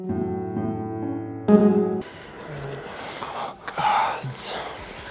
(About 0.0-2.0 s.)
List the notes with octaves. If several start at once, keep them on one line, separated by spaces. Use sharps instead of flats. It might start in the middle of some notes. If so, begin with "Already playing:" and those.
Already playing: F#3
A2
A2
C#4
F#3 G#3